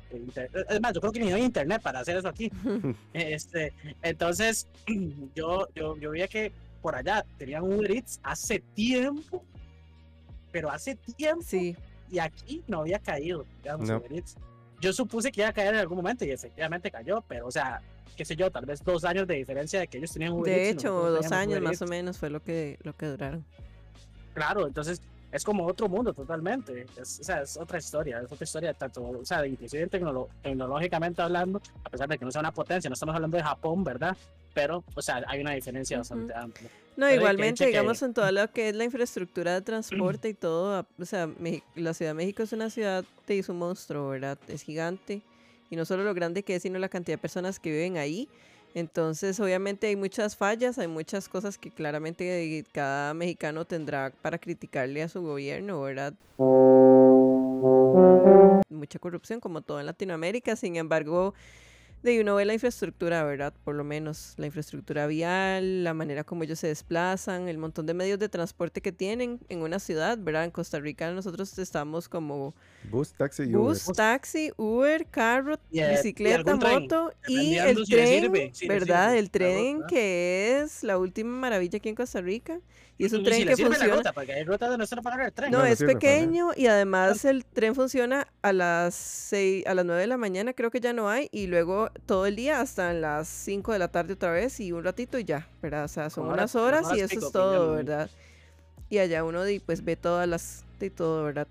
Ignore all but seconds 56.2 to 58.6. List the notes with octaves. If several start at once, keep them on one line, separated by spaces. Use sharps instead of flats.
C3
C3
F#3
G3